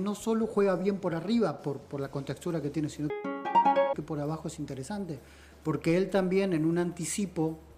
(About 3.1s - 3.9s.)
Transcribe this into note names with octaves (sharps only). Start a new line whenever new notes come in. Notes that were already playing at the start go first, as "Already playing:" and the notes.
Already playing: G#4
C#4
G4 G#5
A#5
C#4 G#5
C#5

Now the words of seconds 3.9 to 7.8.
que por abajo es interesante. Porque él también en un anticipo,